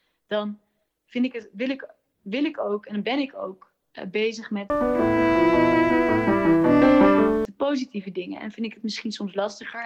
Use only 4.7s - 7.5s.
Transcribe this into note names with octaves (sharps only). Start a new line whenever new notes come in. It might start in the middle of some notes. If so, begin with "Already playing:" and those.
Already playing: D4
B3
A2 E4
B3
F3
B2
F4
B3
A2
G3
E3
B2 D4
C4
G3
A3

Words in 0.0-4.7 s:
dan vind ik het, wil, ik, wil ik ook en ben ik ook uh, bezig met